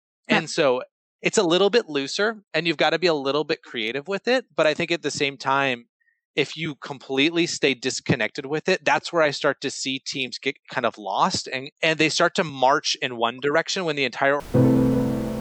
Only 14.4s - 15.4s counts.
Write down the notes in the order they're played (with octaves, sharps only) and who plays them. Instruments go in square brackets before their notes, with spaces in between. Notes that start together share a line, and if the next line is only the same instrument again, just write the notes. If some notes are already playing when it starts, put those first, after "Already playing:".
[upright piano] C2 C3 E3 A3 C4 B4
A4
B4
B4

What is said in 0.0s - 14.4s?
Yeah. And so it's a little bit looser and you've got to be a little bit creative with it. But I think at the same time, if you completely stay disconnected with it, that's where I start to see teams get kind of lost and, and they start to march in one direction when the entire